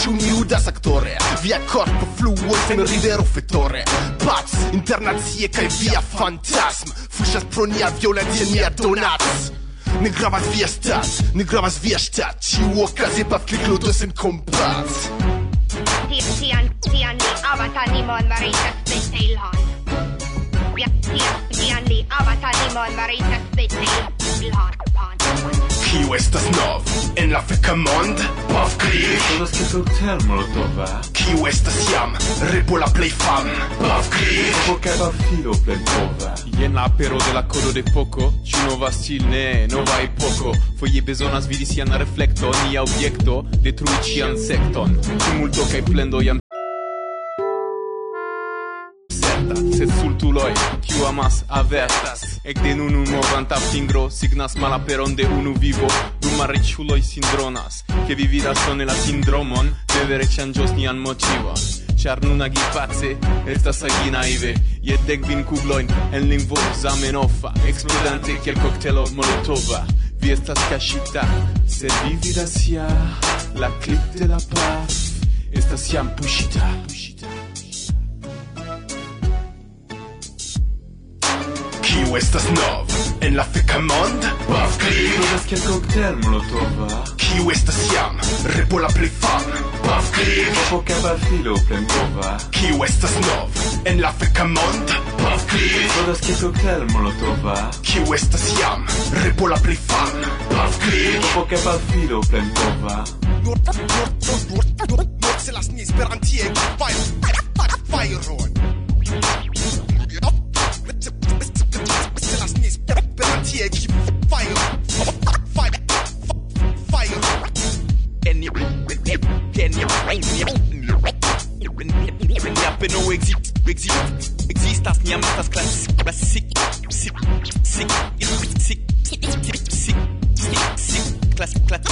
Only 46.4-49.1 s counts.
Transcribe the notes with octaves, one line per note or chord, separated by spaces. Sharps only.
F#4 D5 E5 F5
G4 A4 B5
F4